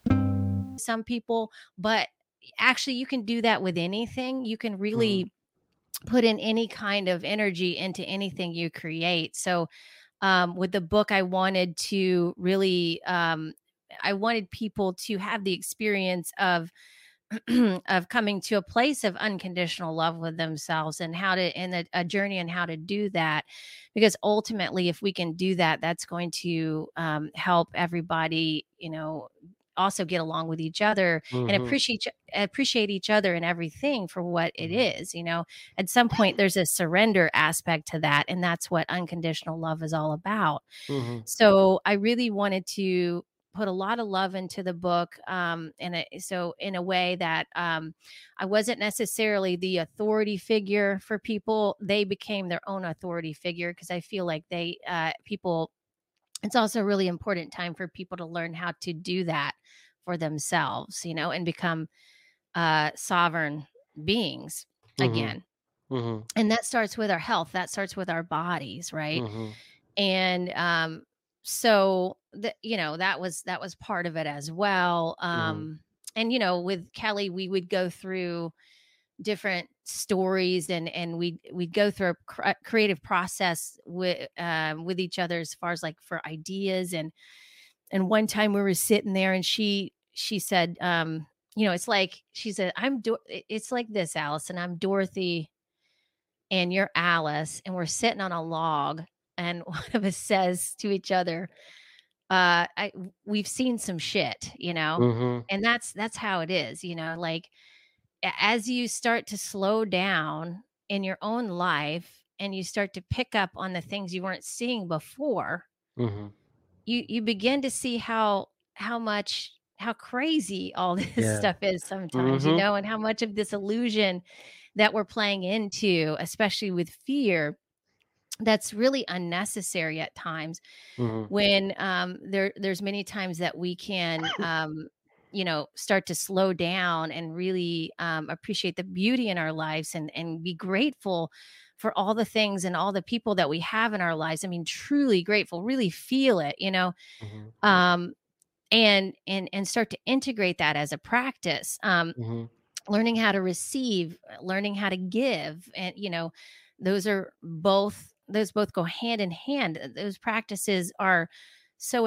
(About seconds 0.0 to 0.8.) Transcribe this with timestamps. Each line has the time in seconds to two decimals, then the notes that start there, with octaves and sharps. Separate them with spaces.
0.06 A#3
0.10 G2 C4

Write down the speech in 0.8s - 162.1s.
some people, but actually, you can do that with anything. You can really mm-hmm. put in any kind of energy into anything you create. So, um, with the book, I wanted to really, um, I wanted people to have the experience of of coming to a place of unconditional love with themselves and how to in a, a, journey and how to do that. Because ultimately if we can do that that's going to um, help everybody you know also get along with each other mm-hmm. and appreciate appreciate each other and everything for what it mm-hmm. is you know at some point there's a surrender aspect to that and that's what unconditional love is all about mm-hmm. so i really wanted to put a lot of love into the book um, and it, so in a way that um, i wasn't necessarily the authority figure for people they became their own authority figure because i feel like they uh, people it's also a really important time for people to learn how to do that for themselves, you know, and become uh, sovereign beings mm-hmm. again. Mm-hmm. And that starts with our health. That starts with our bodies, right? Mm-hmm. And um, so that you know that was that was part of it as well. Mm-hmm. Um, and you know, with Kelly, we would go through different stories and and we we'd go through a cr- creative process with um, with each other as far as like for ideas. And and one time we were sitting there and she she said um you know it's like she said i'm Do- it's like this allison i'm dorothy and you're alice and we're sitting on a log and one of us says to each other uh I, we've seen some shit you know? Mm-hmm. and that's that's how it is you know? Like as you start to slow down in your own life and you start to pick up on the things you weren't seeing before mm-hmm. you you begin to see how how much how crazy all this Yeah. stuff is sometimes, you Mhm. know, and how much of this illusion that we're playing into, especially with fear, that's really unnecessary at times Mhm. when um, there there's many times that we can um, you know start to slow down and really um, appreciate the beauty in our lives and and be grateful for all the things and all the people that we have in our lives. I mean truly grateful really feel it you know? Mhm. um, and and and start to integrate that as a practice. Um, Mhm. learning how to receive learning how to give and you know those are both those both go hand in hand. Those practices are so